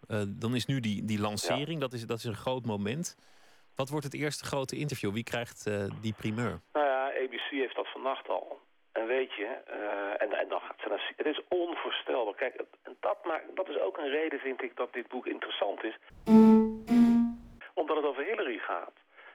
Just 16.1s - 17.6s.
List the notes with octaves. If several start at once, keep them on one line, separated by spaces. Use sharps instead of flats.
A3
A#3